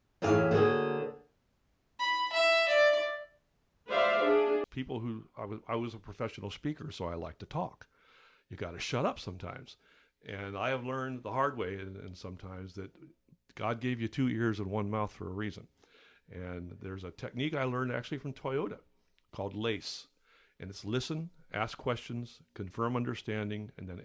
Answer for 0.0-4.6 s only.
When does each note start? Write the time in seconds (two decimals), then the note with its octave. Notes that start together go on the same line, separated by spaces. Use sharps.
0.22 F#2 A2 E3 G#4 F5
0.51 D3 A#3 F#4 G#4
1.99 B5
2.33 E5
2.68 D5
3.88 B4 C5 D5 E5 F5
4.21 D4 G#4